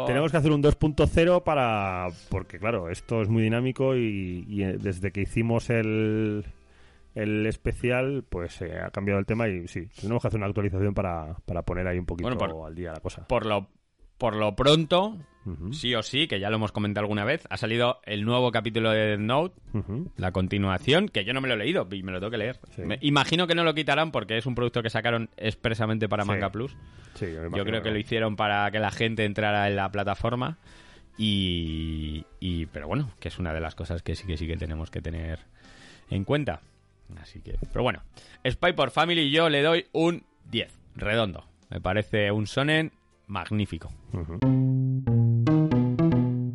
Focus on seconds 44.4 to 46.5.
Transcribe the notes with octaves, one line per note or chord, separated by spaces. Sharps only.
C3
A#2
D#3
B2
E3
B2